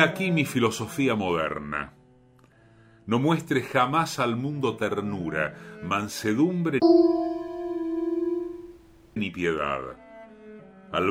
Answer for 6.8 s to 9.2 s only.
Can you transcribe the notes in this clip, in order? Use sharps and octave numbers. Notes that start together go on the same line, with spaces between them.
E4 F4